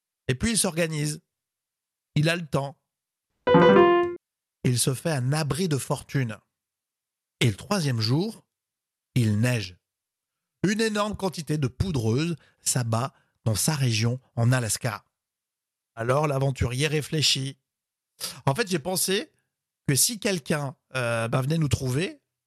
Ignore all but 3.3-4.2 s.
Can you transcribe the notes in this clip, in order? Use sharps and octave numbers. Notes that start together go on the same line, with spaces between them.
B4
F3
B4
G3
F4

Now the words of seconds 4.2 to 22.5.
Il se fait un abri de fortune. Et le troisième jour, il neige. Une énorme quantité de poudreuse s'abat dans sa région en Alaska. Alors l'aventurier réfléchit. En fait, j'ai pensé que si quelqu'un euh, bah, venait nous trouver,